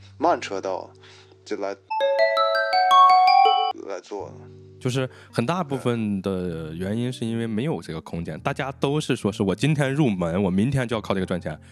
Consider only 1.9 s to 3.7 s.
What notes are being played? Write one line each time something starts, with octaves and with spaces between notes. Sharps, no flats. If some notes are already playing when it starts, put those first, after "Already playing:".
Already playing: A5
C#5
E5
E6
G6
F#5
C#6
F#5
G5
A4